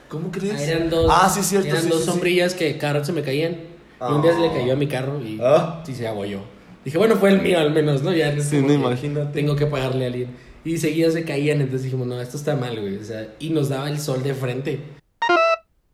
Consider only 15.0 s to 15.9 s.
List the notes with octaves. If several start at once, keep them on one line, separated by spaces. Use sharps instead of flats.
A#5
F4
E5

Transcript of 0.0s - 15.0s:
¿Cómo crees? Eran dos, Ah, sí, cierto. eran dos sombrillas que cada rato se me caían. Y un día se le cayó a mi carro y Ah. sí se abolló. Dije, bueno, fue el mío al menos, ¿no? Ya Sí, no, imagínate. Tengo que pagarle a alguien. Y seguía se caían, entonces dijimos, no, esto está mal, güey. O sea, y nos daba el sol de frente.